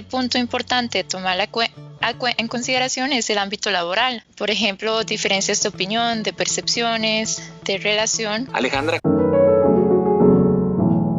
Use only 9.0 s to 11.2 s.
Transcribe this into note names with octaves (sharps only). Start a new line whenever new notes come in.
F#2 D#3 A3 A4
B4
C#5
A4
E2 C#3 F#3 A3 G#4
F#4
F#4
G#4
F#1 E2 C#3 F#3 A3 A4
B1 A2 E3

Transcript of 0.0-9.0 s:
punto importante de tomar la, en consideración es el ámbito laboral. Por ejemplo, diferencias de opinión, de percepciones, de relación. Alejandra,